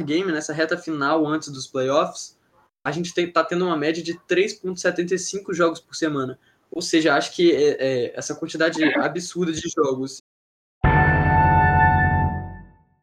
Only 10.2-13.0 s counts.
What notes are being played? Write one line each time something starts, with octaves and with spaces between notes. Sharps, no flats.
F#1 E2 D#3 F#5 A5